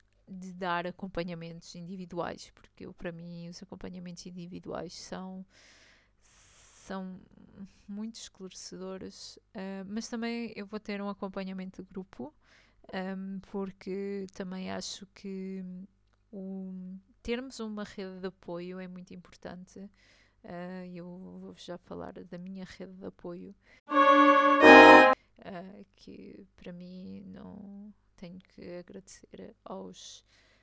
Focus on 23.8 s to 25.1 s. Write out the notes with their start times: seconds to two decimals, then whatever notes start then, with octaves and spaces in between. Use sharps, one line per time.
23.91 D4 C#5
24.62 F#2 C4 D#4 D#5 G#5